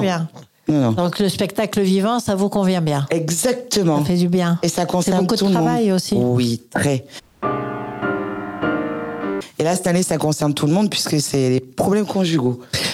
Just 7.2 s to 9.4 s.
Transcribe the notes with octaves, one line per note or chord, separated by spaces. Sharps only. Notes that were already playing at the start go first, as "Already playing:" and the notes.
C2 A#2 G#3 D4 D6
A#1 G#2 G3 D4 F6
A#1 G#2 D#3 A#3 D4 F6
G3 D4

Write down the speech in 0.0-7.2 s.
bien. Non, non. Donc le spectacle vivant, ça vous convient bien. Exactement. Ça fait du bien. Et ça concerne beaucoup tout de le travail monde. aussi. Oui, très.